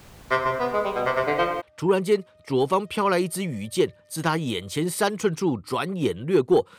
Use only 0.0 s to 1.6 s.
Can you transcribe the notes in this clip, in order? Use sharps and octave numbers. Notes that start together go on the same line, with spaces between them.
C3
C3
B3
G#3
G3
B2
C3
C3
D3
F3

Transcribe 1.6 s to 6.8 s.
突然间，左方飘来一支羽箭，自他眼前三寸处转眼掠过。